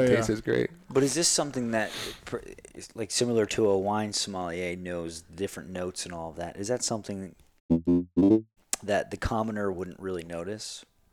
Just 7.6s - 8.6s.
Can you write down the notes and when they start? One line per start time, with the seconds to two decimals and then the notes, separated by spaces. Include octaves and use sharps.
7.70 E2
7.87 F2
8.17 F2
8.22 G2
8.30 A2